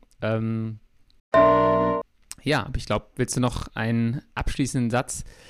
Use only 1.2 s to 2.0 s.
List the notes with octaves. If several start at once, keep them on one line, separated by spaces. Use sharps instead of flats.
B1 D4 A#4 E5 C6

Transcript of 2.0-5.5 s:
ja, aber ich glaube, willst du noch einen abschließenden Satz